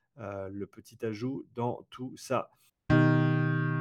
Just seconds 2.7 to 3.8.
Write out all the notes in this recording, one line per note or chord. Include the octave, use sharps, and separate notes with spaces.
B2 D#3 B3 D#4 G4